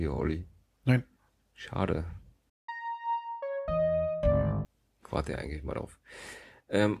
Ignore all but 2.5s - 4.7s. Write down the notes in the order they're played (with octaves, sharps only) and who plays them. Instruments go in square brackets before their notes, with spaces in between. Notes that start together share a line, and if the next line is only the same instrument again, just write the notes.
[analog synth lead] A#5
C#5
[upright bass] E2 [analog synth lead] D#5
[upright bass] G#1 D2 [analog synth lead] D5